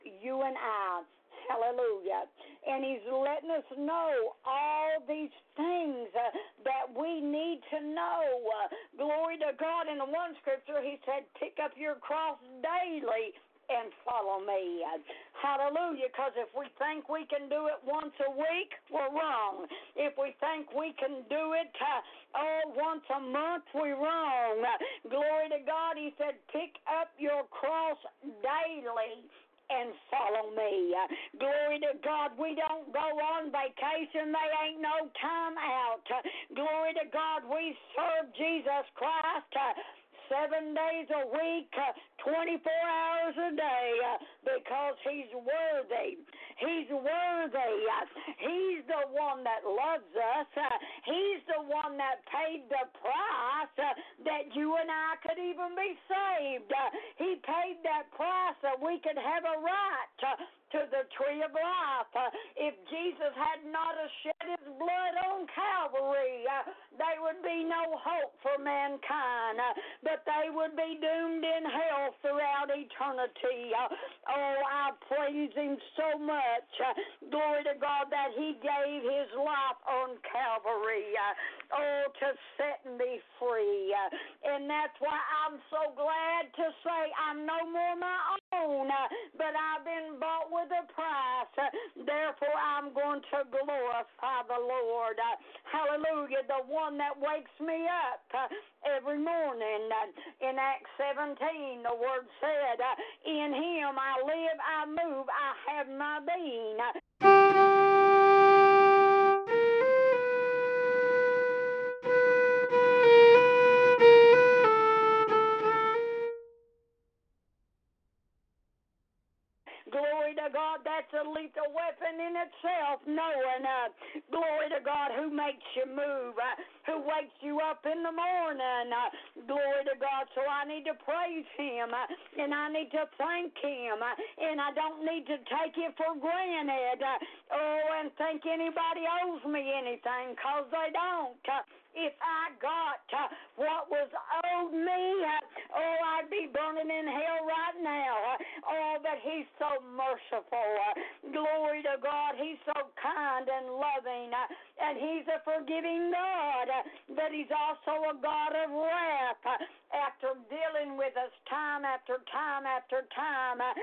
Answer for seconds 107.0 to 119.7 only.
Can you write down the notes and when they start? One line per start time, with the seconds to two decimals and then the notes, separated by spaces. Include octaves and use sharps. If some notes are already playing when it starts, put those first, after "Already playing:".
107.22 G4
107.55 G4
109.48 A#4
109.81 C5
110.13 B4
112.06 B4
112.71 B4
113.03 A#4
113.35 B4
114.00 A#4
114.33 B4
114.64 A4
115.29 A4
115.62 A4
115.94 A#4